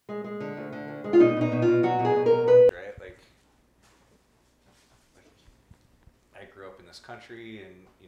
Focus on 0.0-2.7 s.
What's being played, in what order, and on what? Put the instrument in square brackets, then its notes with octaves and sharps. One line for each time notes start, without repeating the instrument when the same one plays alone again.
[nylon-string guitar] G#3
G#3
D3
D2
D3
D2
G#3
F4
B2 D#4
B2 D#4
B2
F4
B2
F#3 F#4
B2
G#4
B2
A#4
F#3
B2 B4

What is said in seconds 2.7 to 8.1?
right? Like, like, I grew up in this country, and you